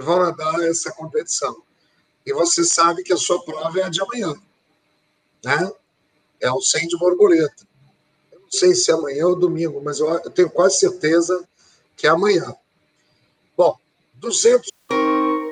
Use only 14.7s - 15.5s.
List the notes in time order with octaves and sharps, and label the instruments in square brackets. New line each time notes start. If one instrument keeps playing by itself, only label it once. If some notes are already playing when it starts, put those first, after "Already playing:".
[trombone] C4 [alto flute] D#4 [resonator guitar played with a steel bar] A#4 [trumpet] C#6